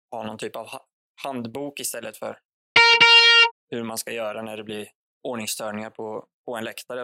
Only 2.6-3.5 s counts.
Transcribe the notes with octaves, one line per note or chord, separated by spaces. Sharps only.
A#4
A#4